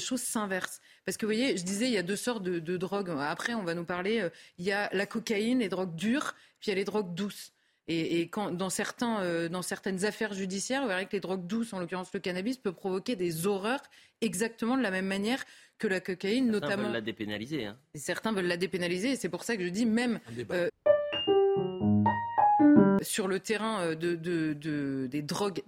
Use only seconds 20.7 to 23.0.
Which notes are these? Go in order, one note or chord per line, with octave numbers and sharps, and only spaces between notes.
D5
F7
G4
F#3
G#2
A#5
G#5
D4
G3